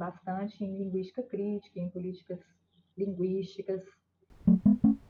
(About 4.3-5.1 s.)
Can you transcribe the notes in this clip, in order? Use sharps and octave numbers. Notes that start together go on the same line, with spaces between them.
F#3 A3
G#3 B3
A3 C#4